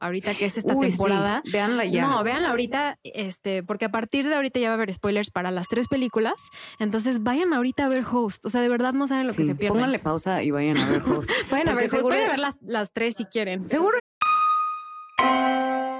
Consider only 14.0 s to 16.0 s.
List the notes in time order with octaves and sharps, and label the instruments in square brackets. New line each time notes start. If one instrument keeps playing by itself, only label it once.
[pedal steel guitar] D#6
[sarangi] C4 [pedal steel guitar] E5 F#5 C6